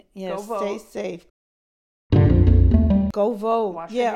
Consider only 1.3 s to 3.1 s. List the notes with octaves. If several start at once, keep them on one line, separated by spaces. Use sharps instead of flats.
G2 A#2 D3
A#1 F2
A#1 F2
D#2 A3
G3